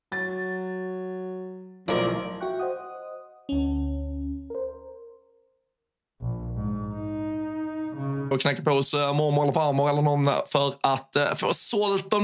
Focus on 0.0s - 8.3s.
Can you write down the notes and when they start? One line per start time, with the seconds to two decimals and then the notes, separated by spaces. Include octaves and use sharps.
0.12 F#3 A6
1.88 B1 A2 F3 A#4 D5
2.40 F#4 E5 G5 C#6 F#6
2.59 C5 D#5 F#5 D#6
3.49 D2 C#4
4.50 A#4 C5
6.21 A#1
6.56 G#2
6.94 D#4
7.97 C#3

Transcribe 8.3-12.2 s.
och knacka på uh, mormor eller farmor eller någon för att uh, få sålt de